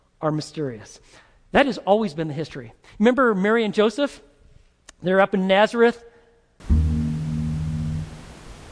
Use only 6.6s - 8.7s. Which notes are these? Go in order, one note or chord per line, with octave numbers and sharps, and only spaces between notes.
F#1 D#2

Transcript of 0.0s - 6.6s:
are mysterious. That has always been the history. Remember Mary and Joseph? They're up in Nazareth.